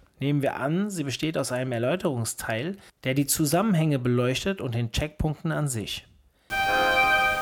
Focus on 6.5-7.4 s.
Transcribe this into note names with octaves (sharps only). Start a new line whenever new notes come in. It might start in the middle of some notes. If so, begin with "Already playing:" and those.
Already playing: D#5 G5
G#2 F3 C4